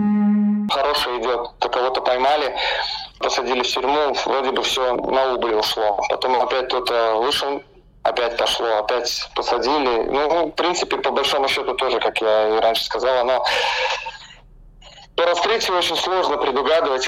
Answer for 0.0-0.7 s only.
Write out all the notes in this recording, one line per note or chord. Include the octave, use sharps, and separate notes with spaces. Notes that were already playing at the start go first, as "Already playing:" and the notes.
Already playing: G#3